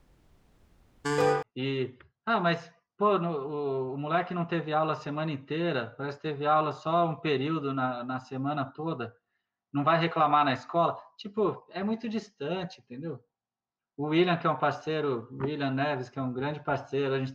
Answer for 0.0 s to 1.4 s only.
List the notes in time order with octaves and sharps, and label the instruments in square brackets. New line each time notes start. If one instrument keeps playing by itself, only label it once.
[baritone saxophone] D3
[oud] F3 G4 [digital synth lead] B4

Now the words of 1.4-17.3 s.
E. Ah, mas, pô, no, o, o, moleque não teve aula a semana inteira, parece que teve aula só um período na, na semana toda, não vai reclamar na escola. Tipo, é muito distante, entendeu? O William, que é um parceiro, William Neves, que é um grande parceiro, a gente